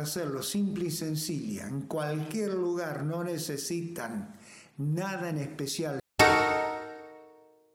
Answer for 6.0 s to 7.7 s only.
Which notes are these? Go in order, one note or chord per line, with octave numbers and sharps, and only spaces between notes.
D#4 F#4 A4 A#4 A#5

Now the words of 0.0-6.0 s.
de hacerlo, simple y sencilla, en cualquier lugar, no necesitan nada en especial,